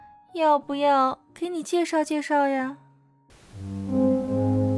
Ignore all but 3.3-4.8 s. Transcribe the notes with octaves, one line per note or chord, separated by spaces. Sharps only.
G2
G#3 C4
G#2 G#3 C4